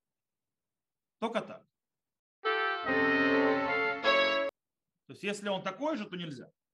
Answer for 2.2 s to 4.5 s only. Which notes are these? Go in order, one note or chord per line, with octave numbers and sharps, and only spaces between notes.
F4 G4 A4
C3 C4 C#4 A4 D#5
F5
F#2 A#2 A#3 E4 C#5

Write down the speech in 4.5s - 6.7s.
То есть если он такой же, то нельзя.